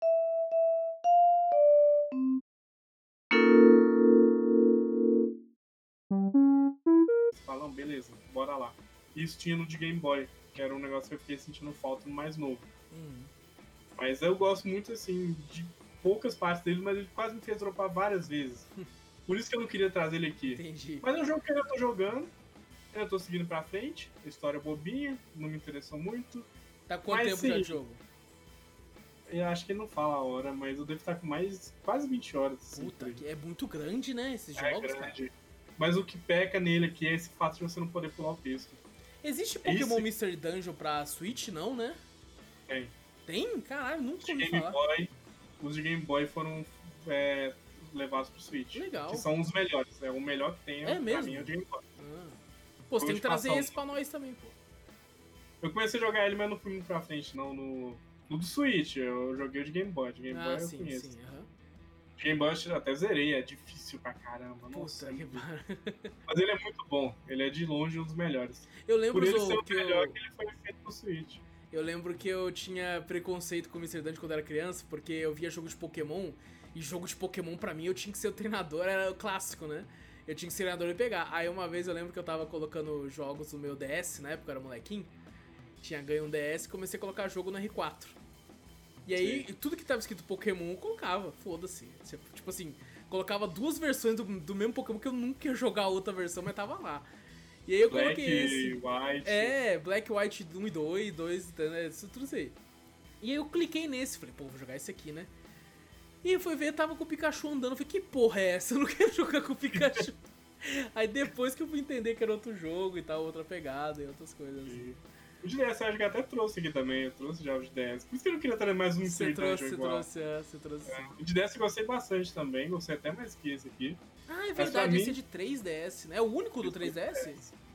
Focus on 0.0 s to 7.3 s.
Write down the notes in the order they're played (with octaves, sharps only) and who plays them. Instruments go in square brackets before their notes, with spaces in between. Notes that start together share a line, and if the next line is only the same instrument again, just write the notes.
[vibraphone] E5
E5
F5
D5
C4
A#3 C#4 D#4 F4 A4 A#4
[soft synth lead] G3
C#4
E4
A#4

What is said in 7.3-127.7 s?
Você fala, beleza, bora lá. Isso tinha no de Game Boy, que era um negócio que eu fiquei sentindo falta no mais novo. Uhum. Mas eu gosto muito, assim, de poucas partes dele, mas ele quase me fez dropar várias vezes. Por isso que eu não queria trazer ele aqui. Entendi. Mas é um jogo que eu ainda tô jogando, ainda tô seguindo pra frente, a história é bobinha, não me interessou muito. Tá quanto Mas tempo já sim. de jogo? Eu acho que ele não fala a hora, mas eu devo estar com mais quase 20 horas. Assim, Puta, que é muito grande, né? Esses é jogos, cara. grande. Mas o que peca nele aqui é esse fato de você não poder pular o texto. Existe Pokémon isso. Mystery Dungeon pra Switch, não, né? Tem. Tem? Caralho, nunca ouvi Game falar. Boy, os de Game Boy foram é, levados pro Switch. Legal. Que são os melhores. É o melhor que tem. É pra mesmo? mim, é o de Game Boy. Ah. Pô, você tem que trazer esse pra nós também, pô. Eu comecei a jogar ele, mas não fui muito pra frente, não. No, no do Switch, eu joguei o de Game Boy. De Game Boy Ah, eu sim, conheço. sim. aham. De Game Boy eu até zerei, é difícil pra caramba. Nossa, Puta é que pariu. Mas ele é muito bom. Ele é de longe um dos melhores. Eu lembro Por ele ser o que melhor eu, que ele foi feito pro Switch. eu lembro que eu tinha preconceito com o Mr. Dungeon quando era criança, porque eu via jogo de Pokémon, e jogo de Pokémon pra mim eu tinha que ser o treinador, era o clássico, né? Eu tinha que ser o treinador e pegar. Aí uma vez eu lembro que eu tava colocando jogos no meu DS, na época eu era molequinho, tinha ganho um DS e comecei a colocar jogo no R4. E aí, tudo que tava escrito Pokémon eu colocava, foda-se. Tipo assim, colocava duas versões do, do mesmo Pokémon que eu nunca ia jogar outra versão, mas tava lá. E aí eu Black, coloquei esse. White. É, Black, White 1 e 2, 2, né, isso tudo isso aí. E aí eu cliquei nesse, falei, pô, vou jogar esse aqui, né? E fui ver, tava com o Pikachu andando, falei, que porra é essa? Eu não quero jogar com o Pikachu. aí depois que eu fui entender que era outro jogo e tal, outra pegada e outras coisas. assim. O de DS eu acho que eu até trouxe aqui também. Eu trouxe já o de DS. Por isso que eu não queria trazer mais um Você trouxe, você trouxe, é, você trouxe. sim. O de DS eu gostei bastante também. Gostei até mais que esse aqui. Ah, é verdade, mim- esse é de 3DS, né? É o único do 3DS?